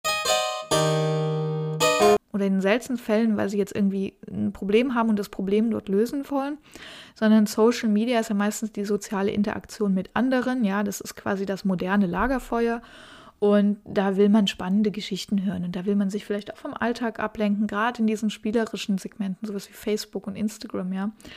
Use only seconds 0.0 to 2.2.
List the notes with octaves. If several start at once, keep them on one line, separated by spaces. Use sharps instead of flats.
D#5 G#5
C5 D5 D#5 F#5
D#3 D4 G4
D4 B4 D#5
G#2 F4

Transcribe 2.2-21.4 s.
oder in den seltensten Fällen, weil sie jetzt irgendwie ein Problem haben und das Problem dort lösen wollen, sondern Social Media ist ja meistens die soziale Interaktion mit anderen. Ja, das ist quasi das moderne Lagerfeuer. Und da will man spannende Geschichten hören und da will man sich vielleicht auch vom Alltag ablenken, gerade in diesen spielerischen Segmenten, sowas wie Facebook und Instagram, ja.